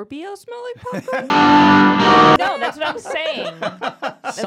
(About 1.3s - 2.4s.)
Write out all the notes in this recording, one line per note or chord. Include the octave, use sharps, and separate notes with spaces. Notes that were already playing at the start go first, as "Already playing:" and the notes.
Already playing: G3 B3 D4
A#3 D#4 F#4